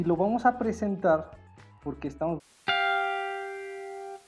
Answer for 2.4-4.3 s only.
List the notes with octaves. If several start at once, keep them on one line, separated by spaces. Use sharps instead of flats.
G4 F5